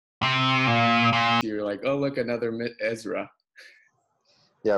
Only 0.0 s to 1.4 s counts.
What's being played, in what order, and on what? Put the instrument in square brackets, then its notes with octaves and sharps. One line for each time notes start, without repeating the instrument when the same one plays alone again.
[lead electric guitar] C3
A#2
A#2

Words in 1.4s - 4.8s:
you were like, "Oh, look, another Ezra." Yeah,